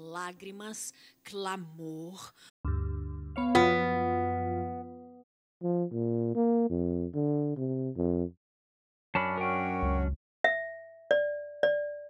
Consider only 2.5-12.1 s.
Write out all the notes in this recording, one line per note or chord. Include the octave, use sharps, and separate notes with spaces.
D2 G2
B3 C#5 F5
F#2 F3 B3 F4
F3
A#2
A#3
F2
D3
C3
F2
F#2 C#4 D4 A5 B5
F#4 A#4 C#5 G5
C#2
E5
D5
D5